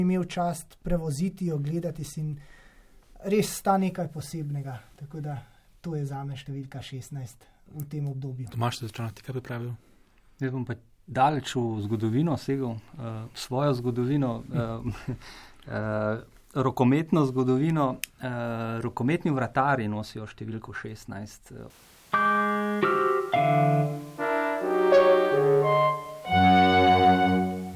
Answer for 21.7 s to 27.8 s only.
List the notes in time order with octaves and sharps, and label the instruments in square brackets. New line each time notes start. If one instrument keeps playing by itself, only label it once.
[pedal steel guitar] G#3 D6 G6
F#4 G4 C5 E6 F6
D3 E3 E5 F5
[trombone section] D4 E4 A#4
[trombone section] F#3 D#4 [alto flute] F#4 [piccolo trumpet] G4
[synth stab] C#5
[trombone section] D3 [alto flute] G#4
[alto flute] D#5 [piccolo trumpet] C6
[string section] F#2 F#5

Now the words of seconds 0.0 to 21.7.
imel čast prevoziti, ogledati si in res sta nekaj posebnega. Tako da to je za me številka 16 v tem obdobju. Tomaš, se začne ti kaj pripravil? Jaz bom pa daleč v zgodovino segel, uh, svojo zgodovino, uh, uh, rokometno zgodovino. Uh, rokometni vratari nosijo številko 16, uh,